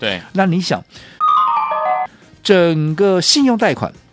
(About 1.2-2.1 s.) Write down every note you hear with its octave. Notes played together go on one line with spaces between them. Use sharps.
D#6
D6
C6
A#5
A5
D#5
F#5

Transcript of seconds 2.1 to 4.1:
整个信用贷款。